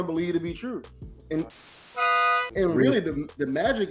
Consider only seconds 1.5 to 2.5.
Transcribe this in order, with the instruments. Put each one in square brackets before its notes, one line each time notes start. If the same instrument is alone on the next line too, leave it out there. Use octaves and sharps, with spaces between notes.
[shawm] B4 [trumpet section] F5 D#6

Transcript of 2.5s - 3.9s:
and really the the magic